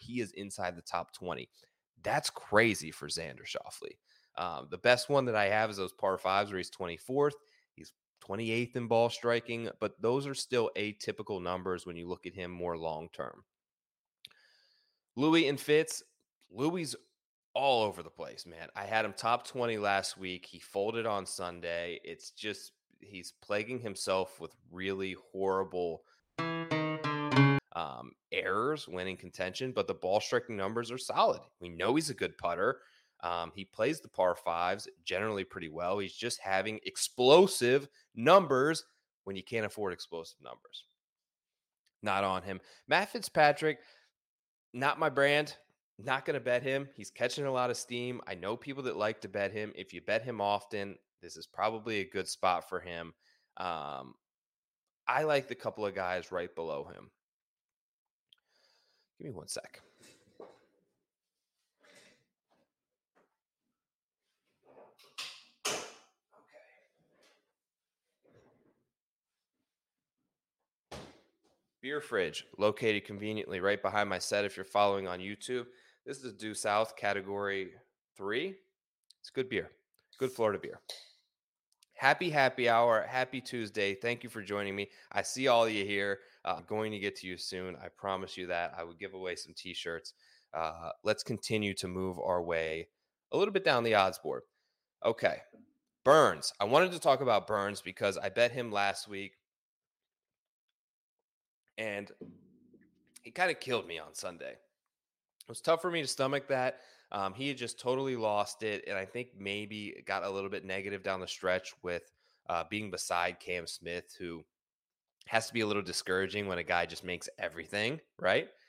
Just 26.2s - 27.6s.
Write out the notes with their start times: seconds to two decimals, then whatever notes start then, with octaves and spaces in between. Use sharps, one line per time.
26.39 E3
26.71 D#3
27.04 D3
27.32 C3
27.36 C#3